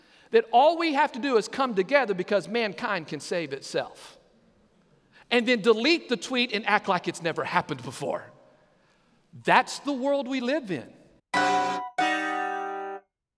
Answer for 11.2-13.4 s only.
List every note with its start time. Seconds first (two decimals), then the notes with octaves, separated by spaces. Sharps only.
11.34 F#2 C3 F#3 F#5 B5
11.98 G3 D#4 F#5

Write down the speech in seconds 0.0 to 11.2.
that all we have to do is come together because mankind can save itself. And then delete the tweet and act like it's never happened before. That's the world we live in.